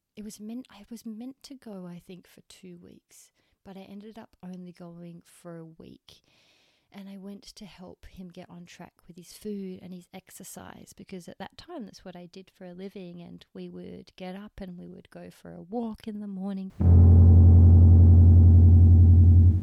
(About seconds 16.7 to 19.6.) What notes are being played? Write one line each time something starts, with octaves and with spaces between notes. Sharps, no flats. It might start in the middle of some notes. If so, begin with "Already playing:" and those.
G1 F2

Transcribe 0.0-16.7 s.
it was meant I was meant to go I think for 2 weeks but I ended up only going for a week and I went to help him get on track with his food and his exercise because at that time that's what I did for a living. And we would get up and we would go for a walk in the morning